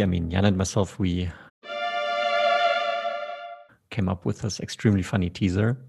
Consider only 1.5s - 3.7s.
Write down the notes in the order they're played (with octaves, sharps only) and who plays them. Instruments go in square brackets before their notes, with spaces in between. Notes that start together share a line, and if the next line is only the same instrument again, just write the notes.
[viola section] D5 F5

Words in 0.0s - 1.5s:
I mean, Jan and myself, we